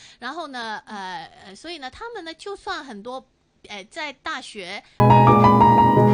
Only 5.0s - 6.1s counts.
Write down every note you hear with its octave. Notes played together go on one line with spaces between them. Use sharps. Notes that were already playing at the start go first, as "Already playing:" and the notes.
Already playing: B2 G#3 G#5 B5
A#5
A#2 G#3 D6
B5
A#5
A#5
B2 G#3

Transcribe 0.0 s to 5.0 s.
然后呢，呃呃，所以呢，他们呢，就算很多，呃，在大学。